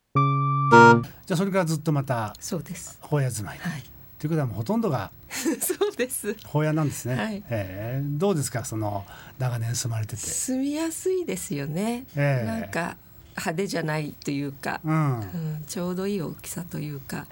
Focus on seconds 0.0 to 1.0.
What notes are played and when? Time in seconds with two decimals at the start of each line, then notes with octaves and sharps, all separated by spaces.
0.15 C#3 D6
0.72 A#2 A#4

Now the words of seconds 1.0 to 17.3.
じゃあそれからずっとまたそうです。法屋住まい、はい、ということはもうほとんどが そうです。法屋なんですね、はい。ええどうですかその長年住まれてて？住みやすいですよね。ええ。なんか派手じゃないというか、うん、うん、ちょうどいい大きさというか。